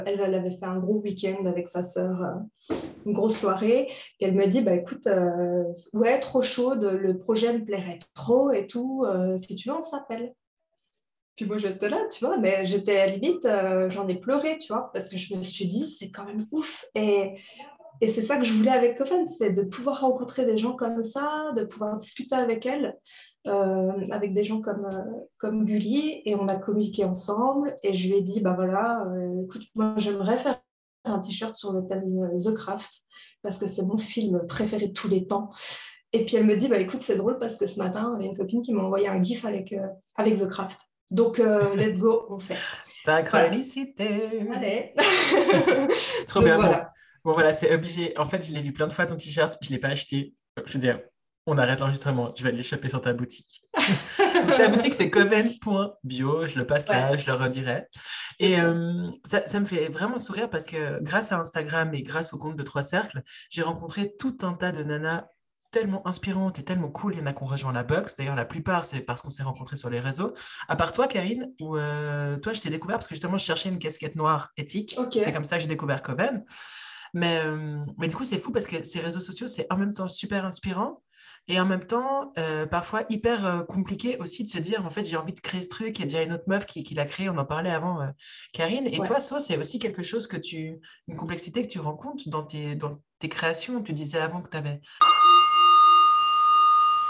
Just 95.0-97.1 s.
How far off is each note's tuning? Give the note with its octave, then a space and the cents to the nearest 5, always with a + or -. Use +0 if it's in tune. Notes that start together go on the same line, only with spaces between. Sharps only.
D#6 -25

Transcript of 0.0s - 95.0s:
Elle, elle avait fait un gros week-end avec sa sœur, euh, une grosse soirée. Et elle me dit bah écoute, euh, ouais, trop chaude, le projet me plairait trop et tout. si tu veux, on s'appelle. Puis moi j'étais là, tu vois, mais j'étais à limite, j'en ai pleuré, tu vois, parce que je me suis dit c'est quand même ouf. Et, et c'est ça que je voulais avec Coven, c'est de pouvoir rencontrer des gens comme ça, de pouvoir discuter avec elles. Euh, avec des gens comme, euh, comme et on a communiqué ensemble et je lui ai dit, bah voilà, euh, écoute, moi j'aimerais faire un t-shirt sur le thème The Craft parce que c'est mon film préféré de tous les temps. Et puis elle me dit, bah écoute, c'est drôle parce que ce matin, il y a une copine qui m'a envoyé un gif avec, avec The Craft. Donc, let's go, on fait. Sacralicité voilà. Allez Trop bien. Bon. bon, voilà, c'est obligé. En fait, je l'ai vu plein de fois ton t-shirt, je ne l'ai pas acheté. Je veux dire, on arrête l'enregistrement, je vais aller choper sur ta boutique. ta boutique, c'est coven.bio, je le passe là, je le redirai. Et euh, ça, me fait vraiment sourire parce que grâce à Instagram et grâce au compte de Trois Cercles, j'ai rencontré tout un tas de nanas tellement inspirantes et tellement cool. Il y en a qui ont rejoint la box. D'ailleurs, la plupart, c'est parce qu'on s'est rencontrés sur les réseaux. À part toi, Karine, où euh, toi, je t'ai découvert parce que justement, je cherchais une casquette noire éthique. C'est comme ça que j'ai découvert Coven. Mais, euh, mais du coup, c'est fou parce que ces réseaux sociaux, c'est en même temps super inspirant et en même temps, euh, parfois hyper euh, compliqué aussi de se dire, en fait, j'ai envie de créer ce truc. Il y a déjà une autre meuf qui, l'a créé, on en parlait avant, euh, Karine. Et toi, ça, c'est aussi quelque chose que tu, une complexité que tu rencontres dans tes, dans tes créations. Tu disais avant que tu avais